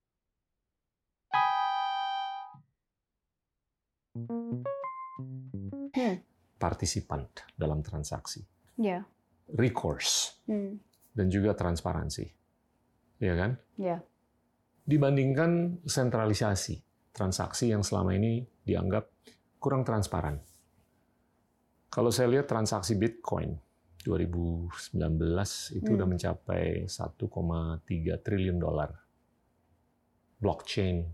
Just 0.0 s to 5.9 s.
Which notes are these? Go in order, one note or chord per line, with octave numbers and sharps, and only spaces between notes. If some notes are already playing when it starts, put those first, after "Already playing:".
G5 G#5 B5 D#6
A#2
A#3
B2
C#5
C6
C3
G2
C#4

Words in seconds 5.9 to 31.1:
hmm. partisipan dalam transaksi. Yeah. Recourse. Hmm. Dan juga transparansi. Ya kan? Yeah dibandingkan sentralisasi transaksi yang selama ini dianggap kurang transparan. Kalau saya lihat transaksi Bitcoin 2019 itu hmm. udah mencapai 1,3 triliun dolar. Blockchain